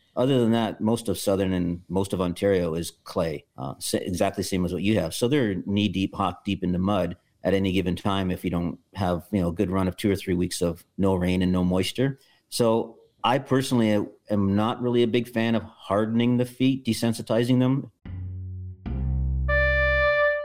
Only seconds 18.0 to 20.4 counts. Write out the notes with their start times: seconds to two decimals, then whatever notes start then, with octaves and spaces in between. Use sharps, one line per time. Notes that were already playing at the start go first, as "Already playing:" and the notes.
18.05 F#2
18.86 C2
19.49 D5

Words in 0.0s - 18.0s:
Other than that, most of southern and most of Ontario is clay, uh, exactly same as what you have. So they're knee deep, hot deep into mud at any given time if you don't have you know a good run of two or three weeks of no rain and no moisture. So I personally am not really a big fan of hardening the feet, desensitizing them